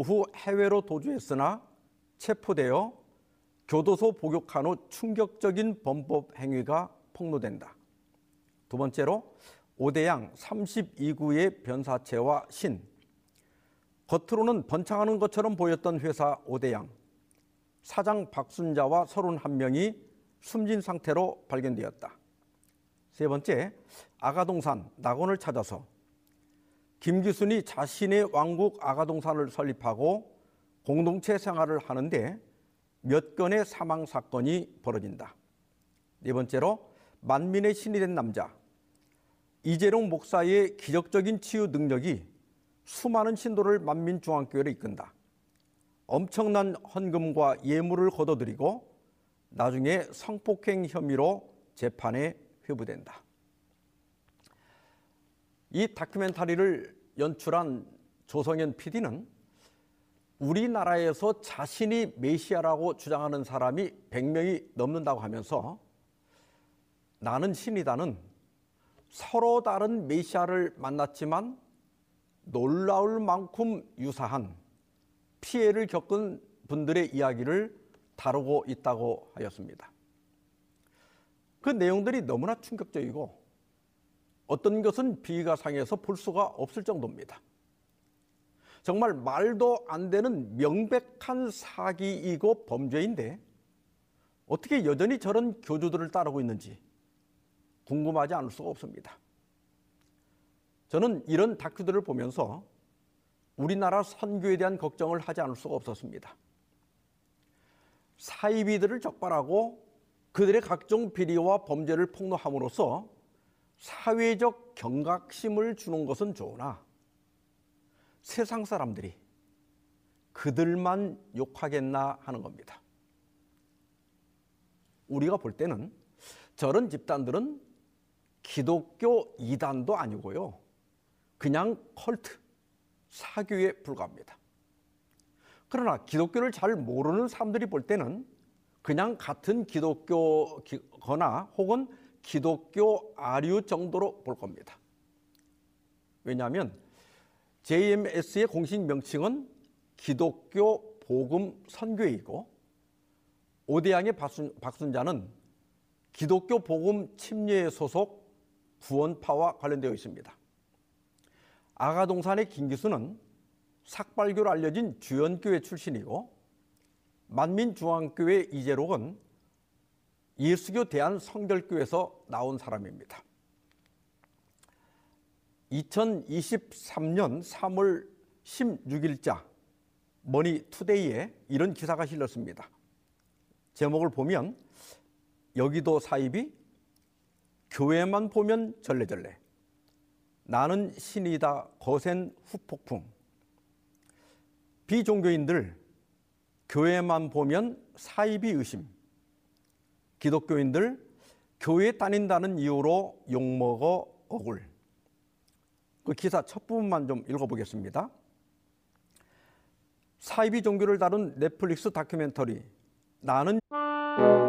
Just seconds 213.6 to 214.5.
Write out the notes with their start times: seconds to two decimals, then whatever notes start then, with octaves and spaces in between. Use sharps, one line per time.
213.73 D4
214.18 B2 G#3